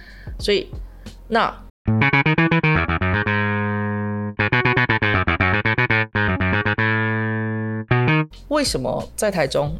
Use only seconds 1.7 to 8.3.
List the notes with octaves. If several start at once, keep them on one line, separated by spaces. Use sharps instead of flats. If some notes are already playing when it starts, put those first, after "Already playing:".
A2
C#3
C#3
D#3
E3
E3
D#3
E2
E2
F#2
G#2
G#2
G#2
B2
B2
B2
A2
G#2
F#2
E2
F#2
G#2
A2
B2
A2
G#2
F#2
F#2
G#2
G#2
A2
B2
D#3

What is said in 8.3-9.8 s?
为什么在台中？